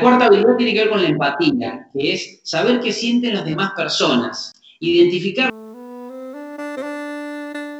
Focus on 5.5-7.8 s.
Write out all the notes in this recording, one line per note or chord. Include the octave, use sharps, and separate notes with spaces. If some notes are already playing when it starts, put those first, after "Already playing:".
Already playing: A3
B3
C4
D4
D4
C4
D4
D4